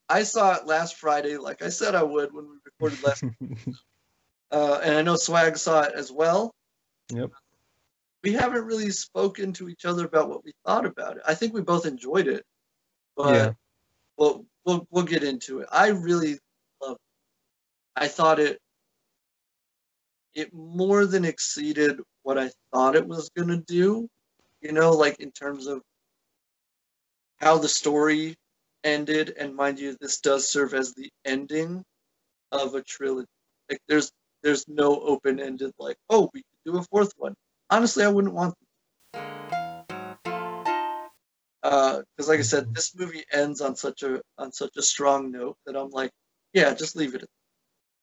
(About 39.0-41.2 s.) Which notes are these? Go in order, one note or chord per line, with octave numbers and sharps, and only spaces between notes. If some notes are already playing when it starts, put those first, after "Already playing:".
D3 G#3 A#3
E2 F5
G#2 F#3
A2 F3 A3 A#3 F4 A4
D#4 F4 D#5 A5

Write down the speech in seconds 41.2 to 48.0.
uh, because like I said, this movie ends on such a on such a strong note that I'm like, yeah, just leave it.